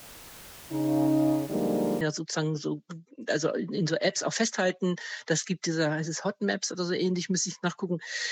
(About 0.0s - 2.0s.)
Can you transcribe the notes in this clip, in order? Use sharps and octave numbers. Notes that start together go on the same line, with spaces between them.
C#3 D#4
D3 F3 G3 G#3 A#3 D#4